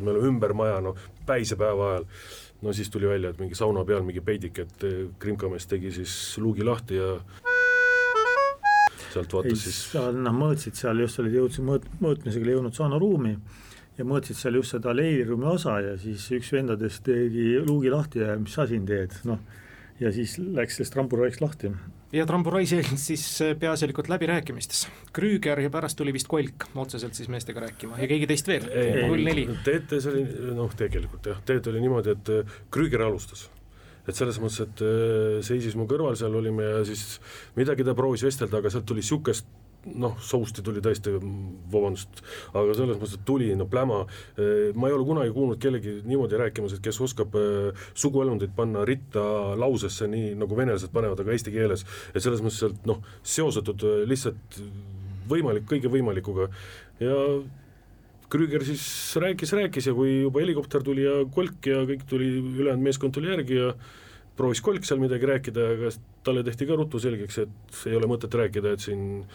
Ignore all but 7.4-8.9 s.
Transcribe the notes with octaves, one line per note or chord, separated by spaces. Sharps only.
B4
A4
B4
C#5
G#5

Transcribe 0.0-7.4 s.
et me oleme ümber maja, no päisepäeva ajal. no siis tuli välja, et mingi sauna peal mingi peidik, et eh, krimkamees tegi siis luugi lahti ja